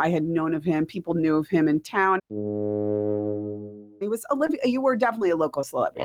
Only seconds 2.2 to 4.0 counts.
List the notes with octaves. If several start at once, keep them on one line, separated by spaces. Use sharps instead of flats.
G#2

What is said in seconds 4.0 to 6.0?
He was Olivia. You were definitely a local celebrity.